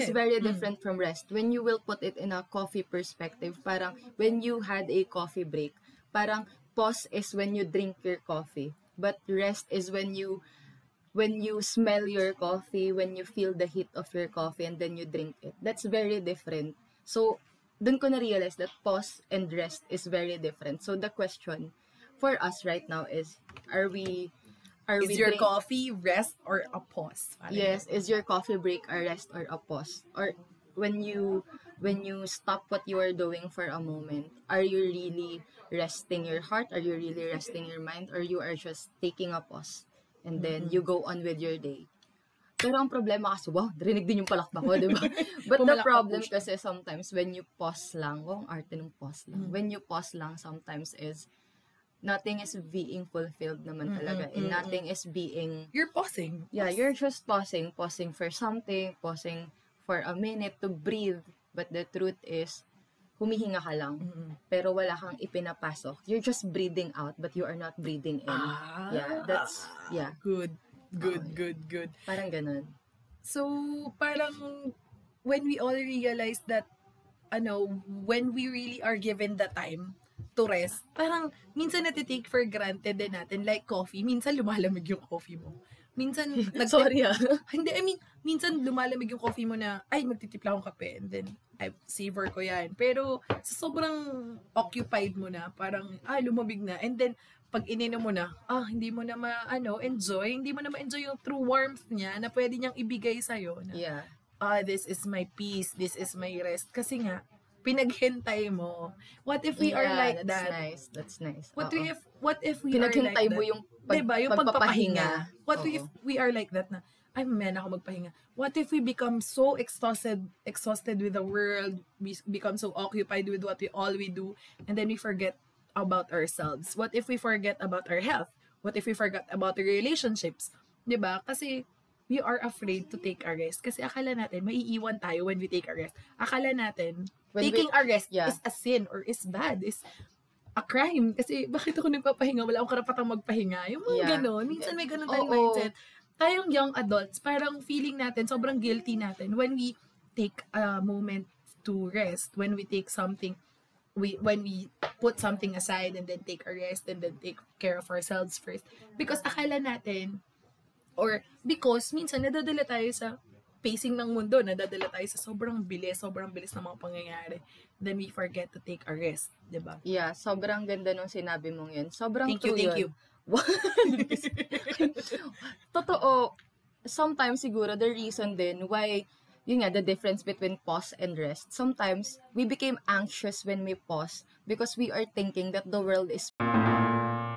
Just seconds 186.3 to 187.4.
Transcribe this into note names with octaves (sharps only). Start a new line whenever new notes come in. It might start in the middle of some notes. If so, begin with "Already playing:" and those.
A#2
A2
A#2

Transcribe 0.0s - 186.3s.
is very Mm. different from rest. When you will put it in a coffee perspective, parang when you had a coffee break, parang pause is when you drink your coffee. But rest is when you when you smell your coffee, when you feel the heat of your coffee and then you drink it. That's very different. So, dun ko na-realize that pause and rest is very different. So, the question for us right now is, are we, are Is we your drink- coffee rest or a pause? Yes, is your coffee break a rest or a pause? Or when you when you stop what you are doing for a moment, are you really resting your heart? Are you really resting your mind? Or you are just taking a pause and then you go on with your day? Pero ang problema kasi, wow, rinig din yung palakpak ko, di ba? But the problem kasi sometimes when you pause lang, wow, ang arte ng pause lang. Mm. When you pause lang sometimes is, nothing is being fulfilled naman talaga. And mm-mm. nothing is being You're pausing. Yeah, you're just pausing, pausing for something, pausing for a minute to breathe. But the truth is, humihinga ka lang, Mm-mm. pero wala kang ipinapasok. You're just breathing out, but you are not breathing in. Ah. Yeah, that's, yeah, Good. Good, Okay. good, good. parang ganun. So, parang when we all realize that, ano, when we really are given the time to rest, parang minsan natitake for granted din natin. Like coffee, minsan lumalamig yung coffee mo. Minsan, nag- Sorry ah. Hindi, I mean, minsan lumalamig yung coffee mo na, ay, magtitipla akong kape. And then, I savor ko yan. Pero, sa sobrang occupied mo na, parang, ah, lumamig na. And then, pag ininom mo na, ah, hindi mo na ma-ano, enjoy. Hindi mo na ma-enjoy yung true warmth niya na pwede niyang ibigay sa'yo. Na, Yeah. ah, this is my peace, this is my rest. Kasi nga, pinaghintay mo. What if we are Yeah, like that's that? nice. That's nice. What Oo. if what if we Pinaghintay are like mo that? yung pag, diba, yung pagpapahinga. pagpapahinga. What Oo. if we are like that na, ay, mamaya na ako magpahinga. What if we become so exhausted, exhausted with the world, we become so occupied with what we all we do, and then we forget about ourselves? What if we forget about our health? What if we forget about our relationships? 'Di ba? Kasi we are afraid to take a rest. Kasi akala natin, maiiwan tayo when we take a rest. Akala natin, When we- taking a rest yeah. is a sin or is bad, is a crime. Kasi bakit ako nagpapahinga? Wala akong karapatang magpahinga. Yung mga Yeah. ganon. Minsan may ganon tayong Oo. mindset. Tayong young adults, parang feeling natin, sobrang guilty natin when we take a moment to rest, when we take something, we when we put something aside and then take a rest and then take care of ourselves first. Because akala natin, or because minsan nadadala tayo sa pacing ng mundo, nadadala tayo sa sobrang bilis, sobrang bilis ng mga pangyayari. Then we forget to take a rest, 'di ba? Yeah, sobrang ganda nung sinabi mong yun. Sobrang Thank you, thank yun. you. Totoo, sometimes siguro the reason din why, yun nga, the difference between pause and rest. Sometimes, we became anxious when we pause because we are thinking that the world is